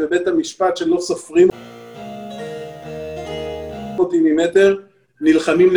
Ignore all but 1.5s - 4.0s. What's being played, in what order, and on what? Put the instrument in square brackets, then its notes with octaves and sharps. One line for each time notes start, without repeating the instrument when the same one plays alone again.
[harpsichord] A#1 A#2
C#2 C#3
C#5
D#2 C#3 A#4
D#2 D#3
F4
D#2 D#3 G#4
C#2 C#3